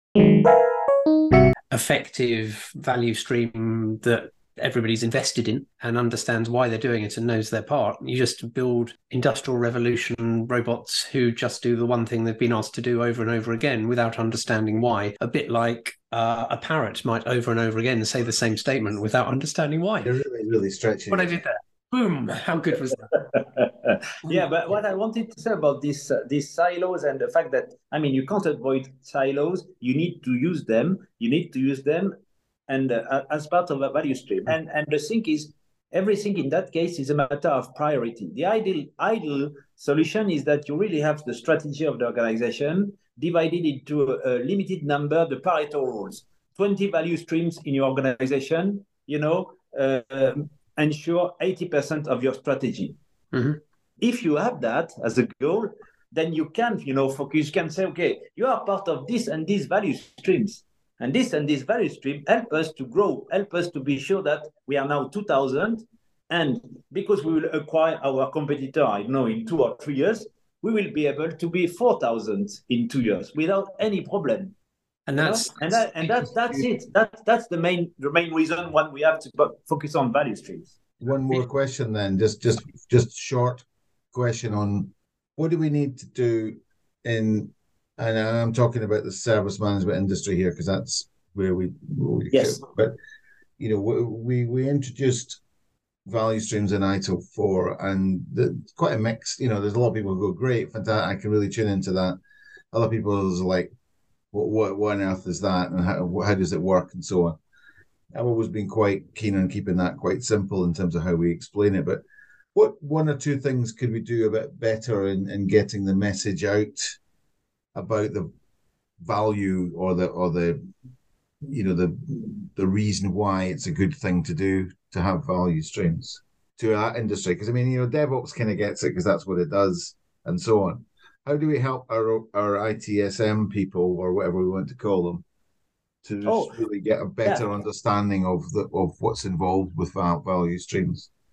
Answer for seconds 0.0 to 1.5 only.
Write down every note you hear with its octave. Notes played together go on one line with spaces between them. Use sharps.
D#3 F#3 G#3
A#4 B4 E5 F5 G#5 A#5
C#5
D#4
G#1 C3 G3 F#4 E5 C#7